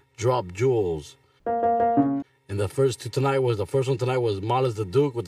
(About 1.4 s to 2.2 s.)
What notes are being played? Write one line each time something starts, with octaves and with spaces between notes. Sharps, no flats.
A#3
A#3
A#3
C#3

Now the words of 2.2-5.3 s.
And the first two tonight was the first one tonight was Mollis the Duke with